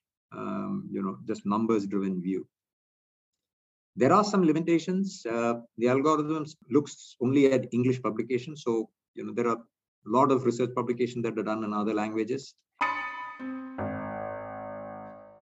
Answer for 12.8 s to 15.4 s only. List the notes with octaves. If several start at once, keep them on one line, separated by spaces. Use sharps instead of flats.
B5 C6 D#6 A6 C#7
C4
G#1